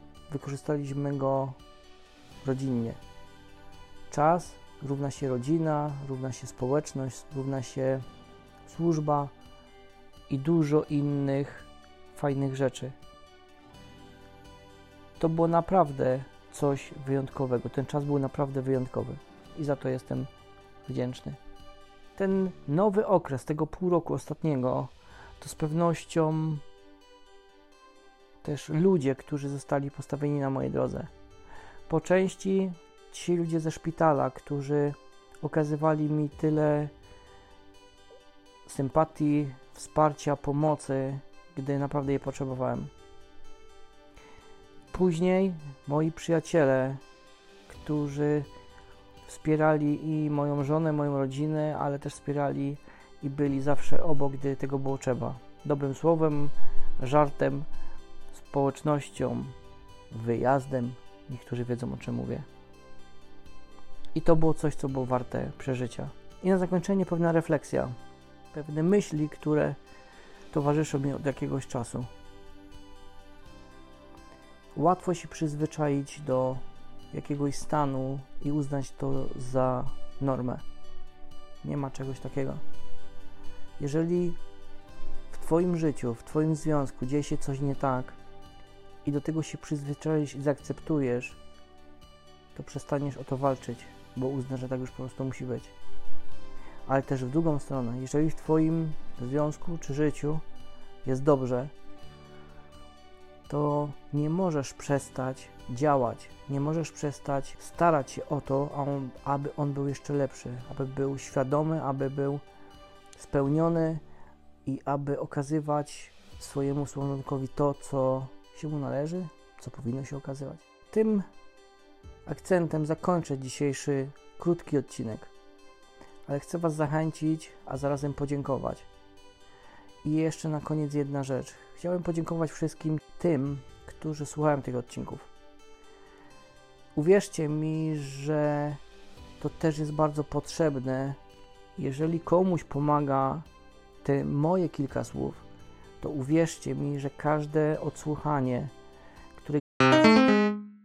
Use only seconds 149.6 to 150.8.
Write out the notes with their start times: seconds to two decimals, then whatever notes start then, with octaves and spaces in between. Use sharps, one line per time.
149.80 C3
149.92 D#4
150.04 A3
150.16 C4
150.28 G#3